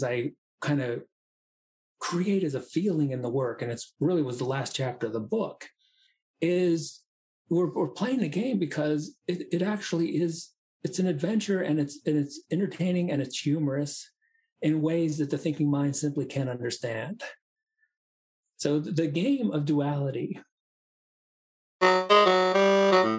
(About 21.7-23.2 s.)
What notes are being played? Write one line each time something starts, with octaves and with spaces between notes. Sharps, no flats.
F#3
G#3
F#3
G3
F#3
A2